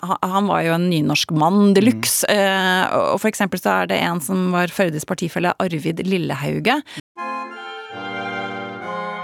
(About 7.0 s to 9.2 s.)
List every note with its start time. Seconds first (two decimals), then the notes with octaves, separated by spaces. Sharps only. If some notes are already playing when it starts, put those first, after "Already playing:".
7.17 A3 C4 F4 G#5 C6
7.51 A4 G5 F6
7.91 G2 A#2 F5 G5
8.81 F3 G#3 F#5 C6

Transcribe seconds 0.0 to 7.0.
Han, var jo en nynorsk mann de luxe. Mm. og for eksempel så er det en som var Førdes partifelle, Arvid Lillehauge.